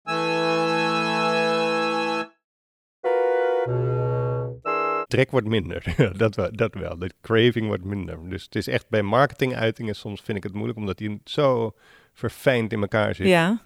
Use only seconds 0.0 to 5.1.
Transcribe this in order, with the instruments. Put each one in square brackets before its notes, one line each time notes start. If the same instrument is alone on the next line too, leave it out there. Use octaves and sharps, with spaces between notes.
[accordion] E3 A3 G#5 E6
[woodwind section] F4 F#4 A#4 B4
C#2 B2
E3 D4 G#4 A#4 C6 E6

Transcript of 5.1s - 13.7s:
trek wordt minder. dat, wel, dat wel. De craving wordt minder. Dus het is echt bij marketinguitingen soms vind ik het moeilijk, omdat die zo verfijnd in elkaar zit. Ja,